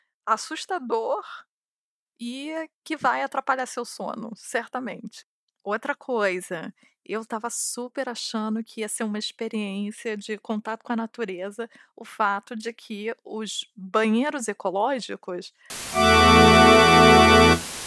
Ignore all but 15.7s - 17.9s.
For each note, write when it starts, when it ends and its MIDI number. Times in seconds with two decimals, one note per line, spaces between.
15.95 17.53 40
15.95 17.53 57
15.95 17.53 66
15.95 17.53 76
15.95 17.53 78
15.95 17.53 86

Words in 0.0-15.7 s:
assustador e que vai atrapalhar seu sono, certamente. Outra coisa, eu estava super achando que ia ser uma experiência de contato com a natureza, o fato de que os banheiros ecológicos